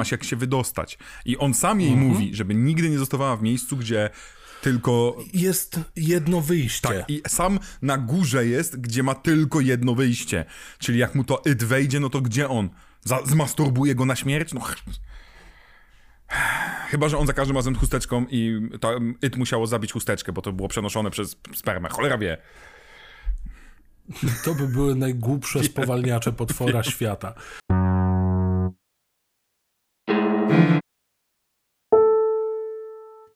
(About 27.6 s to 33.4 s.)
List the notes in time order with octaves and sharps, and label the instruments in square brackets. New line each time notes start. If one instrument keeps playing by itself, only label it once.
[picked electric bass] F#2
[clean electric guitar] A2 G#3
[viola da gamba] D3 E3 F3
[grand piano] A4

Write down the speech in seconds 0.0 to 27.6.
ma się jak się wydostać. I on sam jej mhm. mówi, żeby nigdy nie zostawała w miejscu, gdzie tylko... Jest jedno wyjście. Tak, i sam na górze jest, gdzie ma tylko jedno wyjście. Czyli jak mu to It wejdzie, no to gdzie on? Za zmasturbuje go na śmierć? No... Chyba, że on za każdym razem chusteczką i to It musiało zabić chusteczkę, bo to było przenoszone przez spermę. Cholera wie. To by były najgłupsze spowalniacze potwora świata.